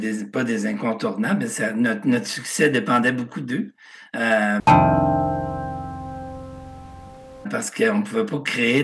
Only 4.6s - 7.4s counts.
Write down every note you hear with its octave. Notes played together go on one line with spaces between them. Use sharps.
C2 F2 D#3 C4 D4 E4 A5